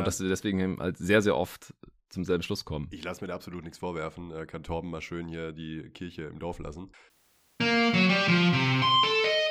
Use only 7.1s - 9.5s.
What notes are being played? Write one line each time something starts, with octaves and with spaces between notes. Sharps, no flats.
A#3
F#3
G3
F3
C3
C6
A4
D#5